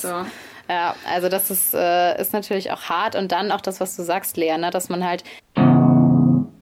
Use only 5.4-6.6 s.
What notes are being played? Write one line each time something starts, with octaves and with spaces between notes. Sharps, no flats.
E2 G#2 C#3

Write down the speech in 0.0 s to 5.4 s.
So. Ja, also das ist, äh, ist natürlich auch hart. Und dann auch das, was du sagst, Lea, ne, dass man halt